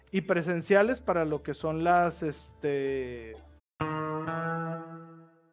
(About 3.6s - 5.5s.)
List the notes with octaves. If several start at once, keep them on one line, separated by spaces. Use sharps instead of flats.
D#3
E3